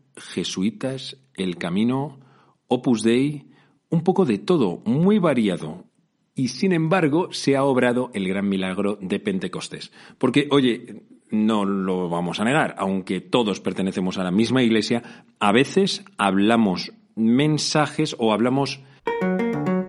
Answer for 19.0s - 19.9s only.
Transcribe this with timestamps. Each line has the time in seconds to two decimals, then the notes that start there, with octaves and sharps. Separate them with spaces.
19.07 A#4
19.21 F#3
19.39 A#3
19.53 D2
19.66 F#3